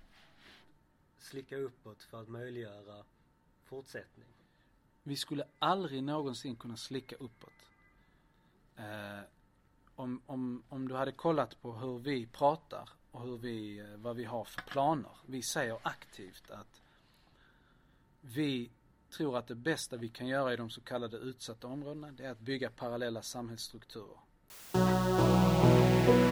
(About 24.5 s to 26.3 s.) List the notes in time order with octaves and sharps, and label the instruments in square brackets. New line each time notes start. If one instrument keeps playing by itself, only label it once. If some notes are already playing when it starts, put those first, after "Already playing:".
[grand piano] B1 [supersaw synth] F#3
[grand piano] B1 [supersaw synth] E3
[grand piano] B2 [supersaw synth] E3
[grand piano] B3